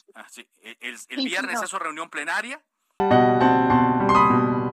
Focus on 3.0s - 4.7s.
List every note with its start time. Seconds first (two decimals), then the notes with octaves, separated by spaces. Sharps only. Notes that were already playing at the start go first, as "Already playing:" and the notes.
Already playing: G3 F#5 A5
3.11 B2 D#5 F#5
3.41 C4 F#5 A5
3.70 B2 A5 C6
4.00 G3
4.09 C6
4.15 B5 D#6
4.30 B2